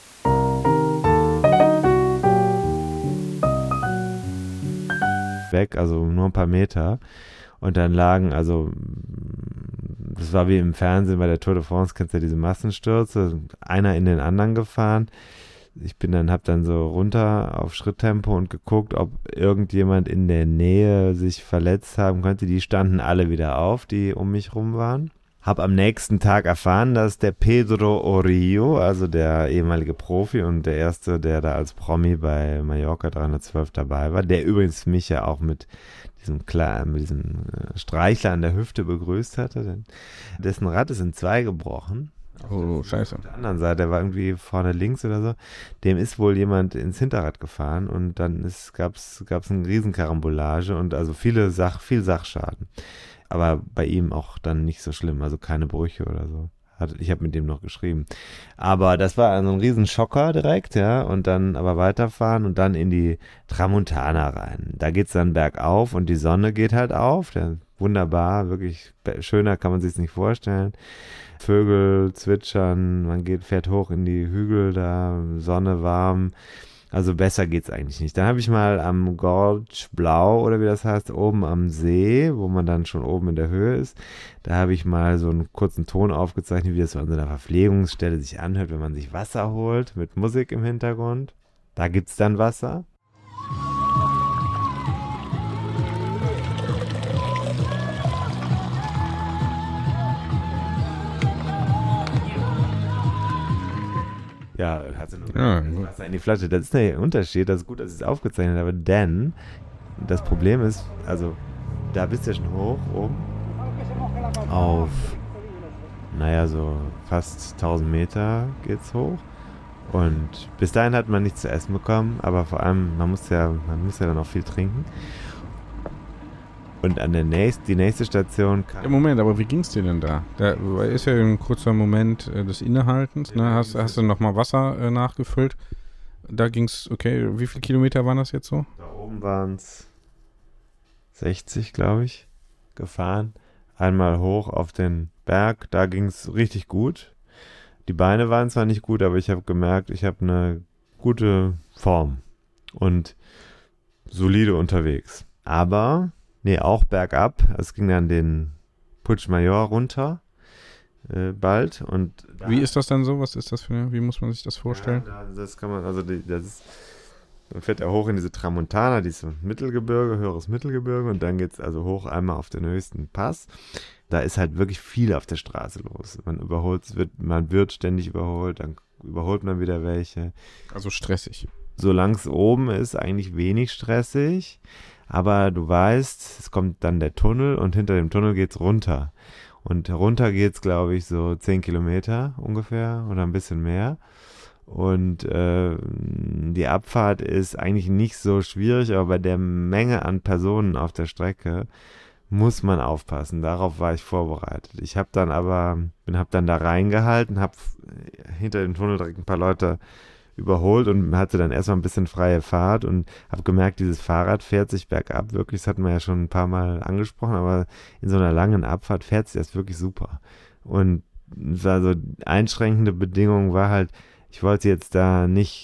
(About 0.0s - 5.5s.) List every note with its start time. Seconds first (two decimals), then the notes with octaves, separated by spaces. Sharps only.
0.25 C2 A#4 A#5
0.64 C3 D#3 A#4 A#5
1.04 D#2 A4 A5
1.44 D3 F#3 D#5
1.52 F#5
1.60 D#4 D#5
1.83 C2 F#4 F#5
2.23 A#2 F#3 G4 G5
2.63 D#2
3.04 D3 F#3
3.43 C2 D#5 D#6
3.71 D#6
3.82 A#2 F#3 F#5 F#6
4.23 F#2
4.62 D3 F#3
4.90 G6
5.01 G2 F#5 F#6